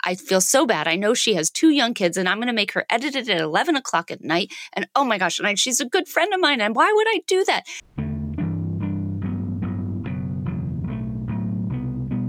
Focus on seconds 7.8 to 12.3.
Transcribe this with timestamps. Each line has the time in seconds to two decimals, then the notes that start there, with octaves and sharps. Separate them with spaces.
7.97 E2 D3 A3
8.38 G2 E3 G3 D4
8.80 G2 E3 G3 D4
9.21 A1 G2 F#3 B3
9.62 A1 G2 F#3 B3
10.03 F#1 E2 B2 F#3
10.45 F#1 E2 B2 F#3
10.87 B1 A2 F#3 A3
11.27 B1 A2 F#3 A3
11.69 C2 B2 G3 B3
12.11 B2 G3 B3